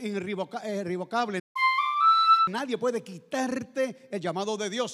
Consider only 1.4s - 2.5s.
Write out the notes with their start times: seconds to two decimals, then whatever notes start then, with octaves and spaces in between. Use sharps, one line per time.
1.56 C6
1.78 D6
2.01 E6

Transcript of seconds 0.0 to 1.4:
irrevoca- eh, irrevocable.